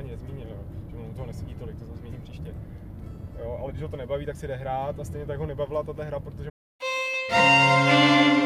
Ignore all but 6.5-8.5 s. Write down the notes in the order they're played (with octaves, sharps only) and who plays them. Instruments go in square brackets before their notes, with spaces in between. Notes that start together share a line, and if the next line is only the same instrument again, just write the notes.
[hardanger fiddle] C5
[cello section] C#3 C5 F5 [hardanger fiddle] A#5
[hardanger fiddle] D4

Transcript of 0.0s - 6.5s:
ani nezmínil, jo, že mu toho nesedí tolik, to zase zmíním příště. Jo, ale když ho to nebaví, tak si jde hrát a stejně tak ho nebavila ta hra, protože